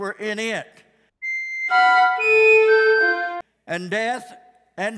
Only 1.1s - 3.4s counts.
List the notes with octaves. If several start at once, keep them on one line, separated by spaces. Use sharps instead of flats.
C7
F#5 B5 F6
A4 D#7
G6
F4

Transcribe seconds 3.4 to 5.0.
and death and